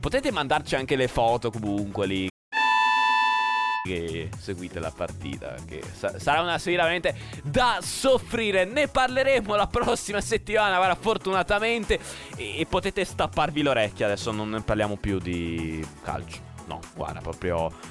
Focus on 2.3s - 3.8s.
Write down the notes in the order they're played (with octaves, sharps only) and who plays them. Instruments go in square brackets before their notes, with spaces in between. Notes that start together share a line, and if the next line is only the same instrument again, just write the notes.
[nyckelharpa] A5 B5